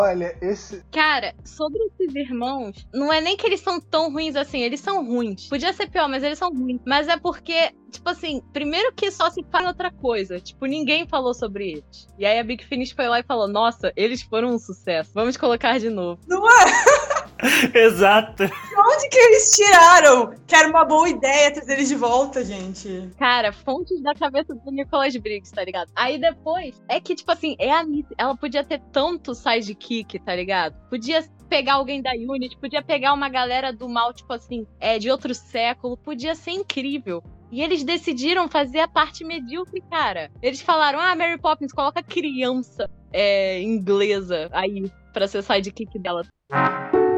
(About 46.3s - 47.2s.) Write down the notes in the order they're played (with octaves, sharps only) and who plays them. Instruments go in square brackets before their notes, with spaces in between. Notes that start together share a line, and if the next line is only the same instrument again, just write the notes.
[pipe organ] C#3 F#3 C4 D#4
[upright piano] F#4 A4